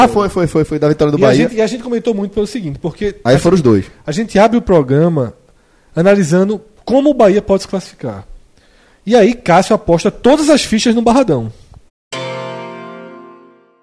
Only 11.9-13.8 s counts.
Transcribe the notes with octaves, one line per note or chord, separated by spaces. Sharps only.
C3 F3 A#3